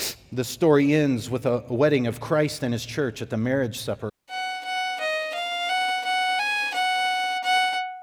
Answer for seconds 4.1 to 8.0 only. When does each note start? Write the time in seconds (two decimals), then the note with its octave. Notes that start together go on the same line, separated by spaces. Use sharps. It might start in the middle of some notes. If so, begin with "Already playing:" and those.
4.30 F#5
4.65 F#5
5.00 D#5
5.34 F5
5.69 F#5
6.05 F#5
6.39 G#5
6.74 F#5
7.43 F#5